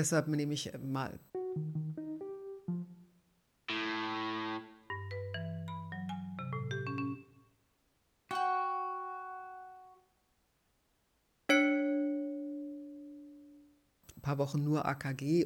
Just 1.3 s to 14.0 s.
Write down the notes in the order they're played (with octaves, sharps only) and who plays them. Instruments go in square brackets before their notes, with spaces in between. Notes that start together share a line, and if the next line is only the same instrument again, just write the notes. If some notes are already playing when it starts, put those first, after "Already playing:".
[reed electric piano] F#4
D#3
D#3
D#4
G4
F3
[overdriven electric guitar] A2
[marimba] G2
B4
E3
B5
F#3
G#5
C3
A2
G4
C#4
C#4
[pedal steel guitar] F#4 [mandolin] F#5 G5
[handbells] D4 C#5 C#7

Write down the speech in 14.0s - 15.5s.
ein paar Wochen nur AKG